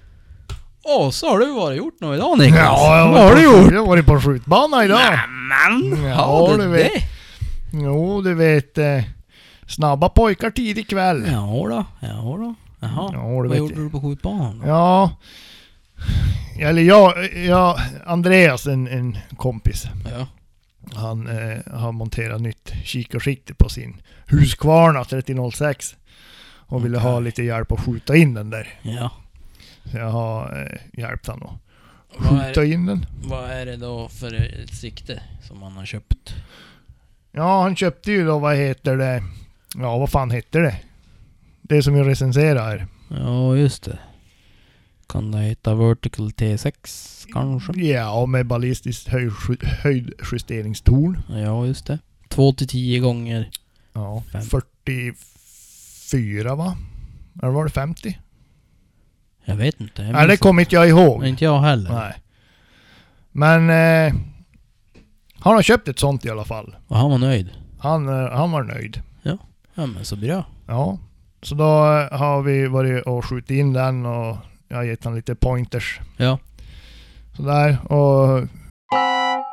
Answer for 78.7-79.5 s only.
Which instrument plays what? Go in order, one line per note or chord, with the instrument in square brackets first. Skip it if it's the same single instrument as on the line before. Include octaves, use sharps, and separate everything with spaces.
[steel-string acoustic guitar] C4 [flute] F#5 [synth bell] G#5 E6 [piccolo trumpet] B5